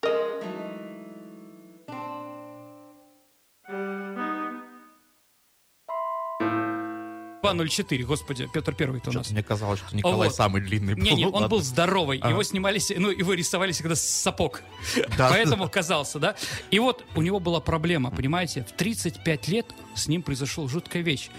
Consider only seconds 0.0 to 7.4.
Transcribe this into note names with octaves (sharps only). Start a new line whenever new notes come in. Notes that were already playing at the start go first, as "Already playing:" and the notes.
F3 G#3 C#4 A#4 D#5
E3 F#3 G#3 A3 D#4
A#2 C4 D4
G3 F#5
B3 D#4
E5 B5 C6
A2 B4 F5 G6